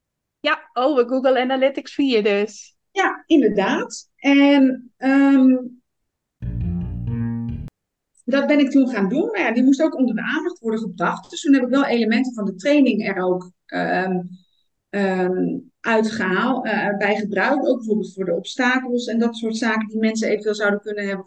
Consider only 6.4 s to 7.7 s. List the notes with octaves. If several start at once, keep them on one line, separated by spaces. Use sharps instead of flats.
A#1
F2
A#1
A#2
D1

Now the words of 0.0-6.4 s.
Ja, over Google Analytics 4 dus. Ja, inderdaad. En um,